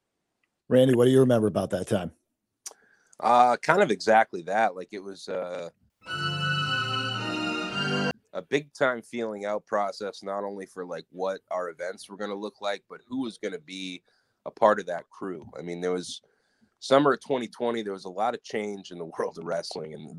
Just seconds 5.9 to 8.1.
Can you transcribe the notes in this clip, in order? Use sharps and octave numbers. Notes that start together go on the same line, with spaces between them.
G2 D3 F3 E6 F#6
A#2 G3 C4
A#2 F#3 A#3 D#4 D#6 F6
G2 D3 G3 B3 F6 G6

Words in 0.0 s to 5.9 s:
Randy what do you remember about that time? Uh kind of exactly that like it was uh